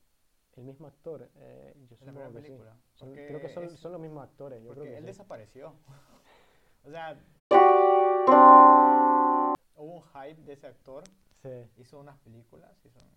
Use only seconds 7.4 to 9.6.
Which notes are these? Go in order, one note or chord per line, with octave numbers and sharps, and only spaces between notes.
F#4 G4 D5
C4 D4